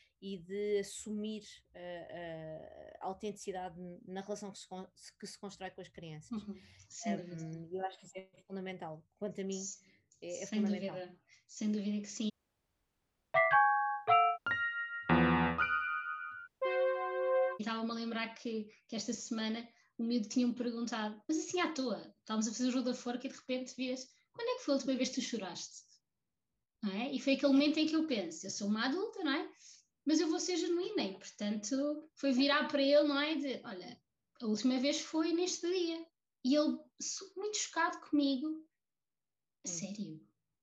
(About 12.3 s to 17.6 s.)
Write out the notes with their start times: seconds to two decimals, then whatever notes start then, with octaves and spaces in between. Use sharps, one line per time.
13.34 E5 F#5 D6 B6 C7
13.51 G#5 C#6 G6 G#6
14.07 A4 F5 F#5 E6 D7 F7
14.46 F6 A#6
15.09 E2 F3 B3
15.58 D#6 F6 F#6 D7
16.61 F#4 C5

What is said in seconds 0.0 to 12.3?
e de assumir uh, uh, a autenticidade na relação que se, que se constrói com as crianças. Uhum. Um, eu acho que isso é fundamental. Quanto a mim, é, é sem dúvida, sem dúvida que sim.